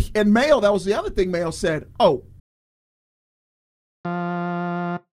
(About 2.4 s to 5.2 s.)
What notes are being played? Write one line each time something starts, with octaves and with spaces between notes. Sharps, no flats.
F3